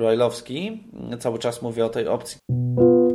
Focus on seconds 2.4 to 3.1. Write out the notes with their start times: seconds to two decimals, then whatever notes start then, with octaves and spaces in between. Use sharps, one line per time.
2.49 B2
2.77 B3 F4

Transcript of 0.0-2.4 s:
brailleowski, cały czas mówię o tej opcji,